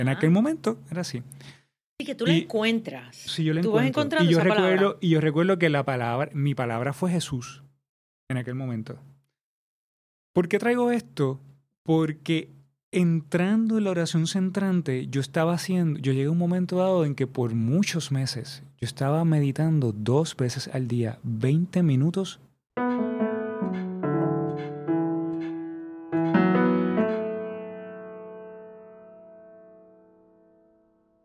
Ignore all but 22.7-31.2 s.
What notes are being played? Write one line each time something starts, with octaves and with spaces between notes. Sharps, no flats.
B3
A3
A3
F#3
D3
E3
D3
E3
E3
F#3
B3
A3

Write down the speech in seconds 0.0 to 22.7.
En aquel momento era así. Y que tú la encuentras. Sí, yo la encuentro. y yo recuerdo, Y yo recuerdo que la palabra, mi palabra fue Jesús en aquel momento. ¿Por qué traigo esto? Porque entrando en la oración centrante, yo estaba haciendo, yo llegué a un momento dado en que por muchos meses yo estaba meditando dos veces al día, 20 minutos